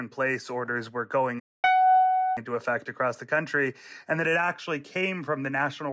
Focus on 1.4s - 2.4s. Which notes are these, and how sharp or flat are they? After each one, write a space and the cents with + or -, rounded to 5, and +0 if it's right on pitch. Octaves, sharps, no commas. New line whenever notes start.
F#5 +15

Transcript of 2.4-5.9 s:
into effect across the country, and that it actually came from the National